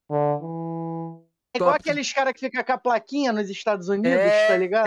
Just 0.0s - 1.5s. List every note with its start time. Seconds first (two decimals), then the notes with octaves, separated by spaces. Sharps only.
0.11 D3
0.42 E3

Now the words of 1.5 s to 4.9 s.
É igual aqueles caras que ficam com a plaquinha nos Estados Unidos, é, tá ligado?